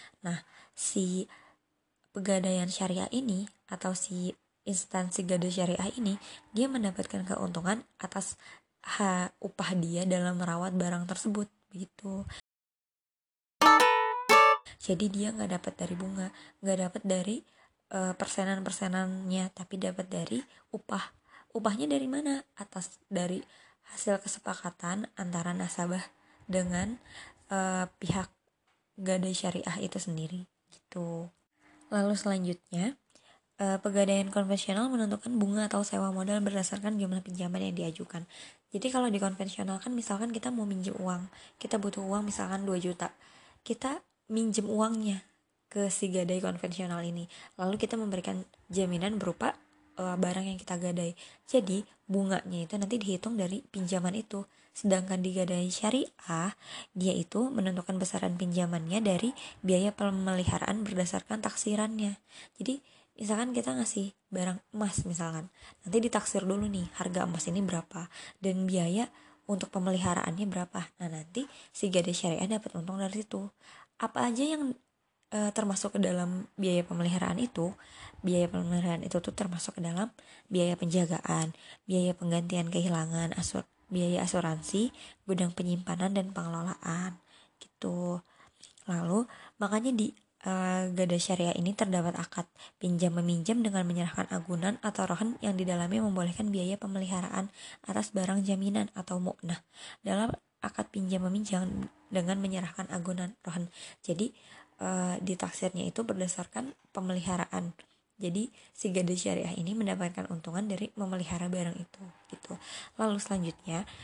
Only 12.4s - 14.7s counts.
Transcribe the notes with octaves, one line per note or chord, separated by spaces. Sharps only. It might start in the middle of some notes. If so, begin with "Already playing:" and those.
D#4 A4 D5
A4 B4 A#5
A4 C#5 D5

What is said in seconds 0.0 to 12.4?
Nah, si pegadaian syariah ini atau si instansi gadai syariah ini dia mendapatkan keuntungan atas ha, upah dia dalam merawat barang tersebut begitu